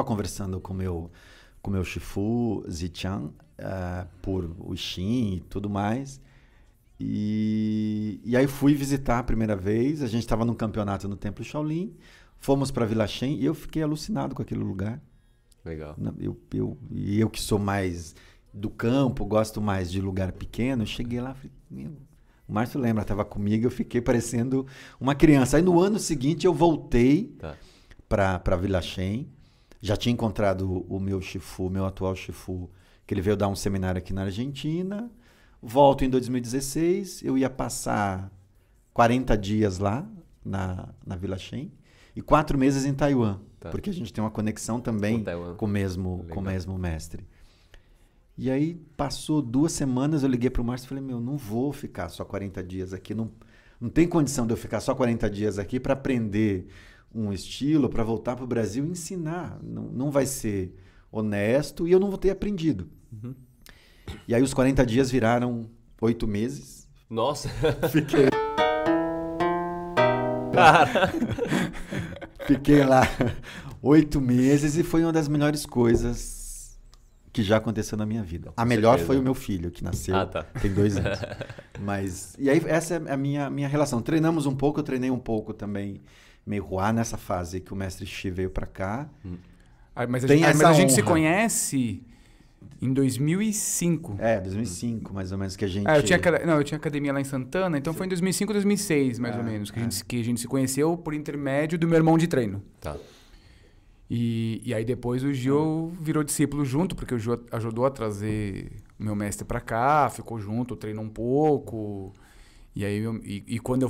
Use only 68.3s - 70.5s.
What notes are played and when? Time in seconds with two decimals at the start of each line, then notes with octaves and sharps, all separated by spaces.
68.32 D4 A4
68.58 D#4 A#4 F#5
68.86 E3
69.40 F3
69.97 B2 D#4 G4 E5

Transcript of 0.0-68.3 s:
conversando com meu com meu Shifu Zichan ah, por o Xin e tudo mais. E, e aí fui visitar a primeira vez, a gente estava num campeonato no Templo Shaolin, fomos para Vila Shen e eu fiquei alucinado com aquele lugar. Legal. Eu, eu, e eu que sou mais do campo, gosto mais de lugar pequeno, eu cheguei lá falei, meu, o Márcio lembra, estava comigo, eu fiquei parecendo uma criança. Aí no ano seguinte eu voltei Tá. para Vila Shen, já tinha encontrado o, meu Shifu, meu atual Shifu, que ele veio dar um seminário aqui na Argentina. Volto em 2016, eu ia passar 40 dias lá na, na Vila Shen e quatro meses em Taiwan, Tá. porque a gente tem uma conexão também Com o mesmo, Legal. com o mesmo mestre. E aí passou duas semanas, eu liguei para o Márcio e falei, meu, não vou ficar só 40 dias aqui, não, não tem condição de eu ficar só 40 dias aqui para aprender um estilo, para voltar para o Brasil e ensinar. Não, não vai ser honesto e eu não vou ter aprendido. E aí os 40 dias viraram oito meses. Nossa. Fiquei